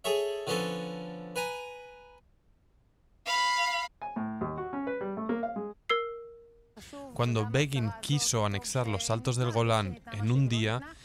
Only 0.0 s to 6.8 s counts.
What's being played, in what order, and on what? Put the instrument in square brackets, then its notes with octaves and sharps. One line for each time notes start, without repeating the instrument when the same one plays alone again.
[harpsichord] G#4 A4 C#5 E5
D3 F3 B3 C#4 A4
B4 G#5 A#5
[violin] F5 B5
[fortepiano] G#5
A2
D#2
F#4
C#4
B4
G3
A3
A#3
F5
G#3
[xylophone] A#4 E6 C7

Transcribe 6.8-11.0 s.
Cuando Begin quiso anexar los Altos del Golán en un día,